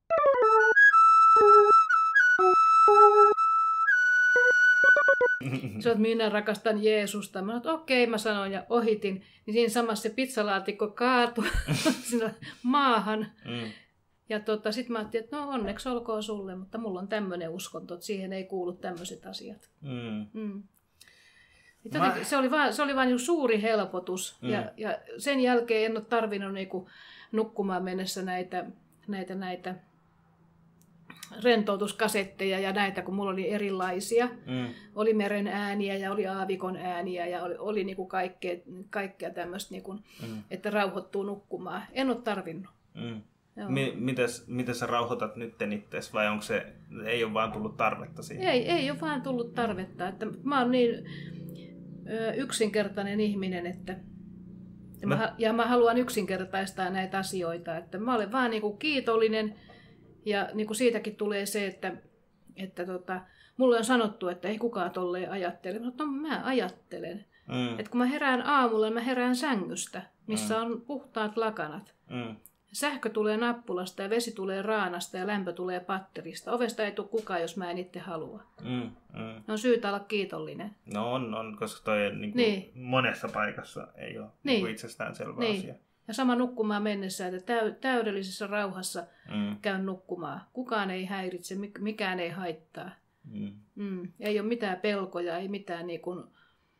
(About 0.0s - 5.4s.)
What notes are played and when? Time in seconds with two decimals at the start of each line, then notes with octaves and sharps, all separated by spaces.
0.10 E5
0.18 D5
0.26 C#5
0.34 B4
0.42 A4 E6
0.58 F#6
0.75 G#6
0.92 E6
1.36 A4
1.41 G#4
1.89 F#6
1.93 E6
2.14 G#6
2.19 F#6
2.38 F#4 E6
2.88 G#4
3.36 E6
3.86 G#6
3.91 F#6
4.36 B4
4.84 C#5
4.96 D5
5.08 C#5
5.21 B4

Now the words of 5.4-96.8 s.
Se että minä rakastan Jeesusta. Mä sanoin, että okei, mä sanoin ja ohitin. Niin siinä samassa se pizzalaatikko kaatui sinne maahan. Mm. Ja tota, sitten mä ajattelin, että no onneksi olkoon sulle, mutta mulla on tämmöinen uskonto, että siihen ei kuulu tämmöiset asiat. Mm. Mm. Mä... Se oli vain, se oli vain suuri helpotus mm. ja, ja sen jälkeen en ole tarvinnut niinku nukkumaan mennessä näitä, näitä, näitä rentoutuskasetteja ja näitä, kun mulla oli erilaisia. Mm. Oli meren ääniä ja oli aavikon ääniä ja oli, oli niinku kaikkea, kaikkea tämmöistä, niinku, mm. että rauhoittuu nukkumaan. En ole tarvinnut. Mm. Mites, miten sä rauhoitat nyt itses vai onko se, ei ole vaan tullut tarvetta siihen? Ei, ei ole vaan tullut tarvetta. Että mä oon niin yksinkertainen ihminen, että ja mä, ja mä haluan yksinkertaistaa näitä asioita, että mä olen vaan niinku kiitollinen ja niinku siitäkin tulee se, että, että tota, mulle on sanottu, että ei kukaan tolleen ajattele. Mutta no, mä ajattelen. Mm. Että kun mä herään aamulla, mä herään sängystä, missä mm. on puhtaat lakanat. Mm. Sähkö tulee nappulasta ja vesi tulee raanasta ja lämpö tulee patterista. Ovesta ei tule kukaan, jos mä en itse halua. Mm, mm. on syytä olla kiitollinen. No on, on koska toi niin kuin niin. monessa paikassa ei ole niin. Niin itsestään selvä niin. asia. Ja sama nukkumaan mennessä, että täydellisessä rauhassa mm. käyn nukkumaan. Kukaan ei häiritse, mikään ei haittaa. Mm. Mm. Ei ole mitään pelkoja, ei mitään niin kuin